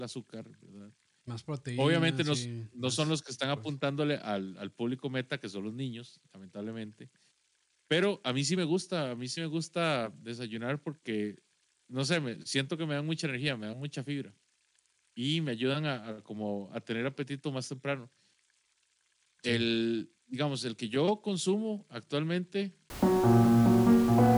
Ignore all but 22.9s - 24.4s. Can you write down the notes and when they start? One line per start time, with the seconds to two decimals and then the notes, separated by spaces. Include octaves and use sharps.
23.02 F#3
23.23 A#2
23.44 A#2
23.66 F#3
23.86 F#3 A#3
24.08 A#2
24.18 B3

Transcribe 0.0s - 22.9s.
azúcar, ¿verdad? más proteína. Obviamente no, sí, no son los que están pues. apuntándole al, al público meta, que son los niños, lamentablemente. Pero a mí sí me gusta, a mí sí me gusta desayunar porque, no sé, me, siento que me dan mucha energía, me dan mucha fibra y me ayudan a, a como a tener apetito más temprano. El, digamos, el que yo consumo actualmente